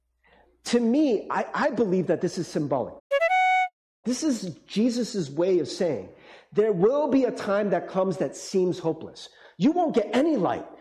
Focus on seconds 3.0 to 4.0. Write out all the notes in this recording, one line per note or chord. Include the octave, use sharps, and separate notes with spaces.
C#5
E5
F#5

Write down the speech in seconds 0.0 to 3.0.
To me, I, I believe that this is symbolic.